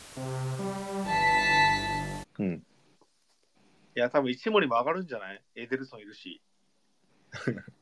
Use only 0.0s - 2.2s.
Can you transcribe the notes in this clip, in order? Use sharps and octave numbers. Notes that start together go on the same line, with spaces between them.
C3
G3
G1 E3 A5 B6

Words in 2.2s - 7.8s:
うん。いや、多分一森も上がるんじゃない？エデルソンいるし。